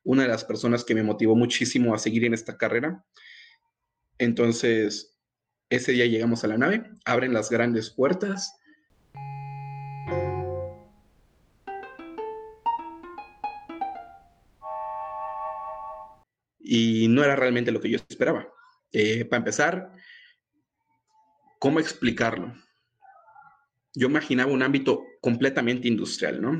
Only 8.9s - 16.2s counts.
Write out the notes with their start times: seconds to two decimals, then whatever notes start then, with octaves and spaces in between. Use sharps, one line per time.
9.15 C#3 G#5
10.07 F#2 D3 G#3 F4 F#4 C5
11.67 G4
11.83 C5
11.99 E4
12.18 A4
12.66 A#5
12.79 E4
13.03 F4
13.18 G#5
13.44 G#5
13.69 E4
13.81 G5
13.95 F5
14.62 D#5 G5 A5 C#6